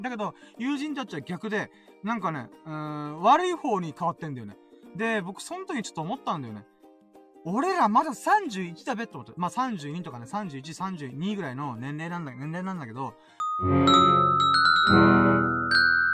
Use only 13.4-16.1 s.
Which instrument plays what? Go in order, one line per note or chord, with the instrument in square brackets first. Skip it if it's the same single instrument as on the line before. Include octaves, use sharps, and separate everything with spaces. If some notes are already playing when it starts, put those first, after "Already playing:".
Already playing: [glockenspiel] D#6
[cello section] F#2 C#3 F3
[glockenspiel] E6
D#6
E6
F#6
F6
E6
[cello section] E2 B2 G3 [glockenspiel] F6
[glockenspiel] G6
F#6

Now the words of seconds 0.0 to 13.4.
だけど、友人たちは逆で、なんかね、うん、悪い方に変わってんだよね。で、僕その時ちょっと思ったんだよね。俺らまだ31だべって思って。まあ、32とかね、31、32ぐらいの年齢なんだ、年齢なんだけど、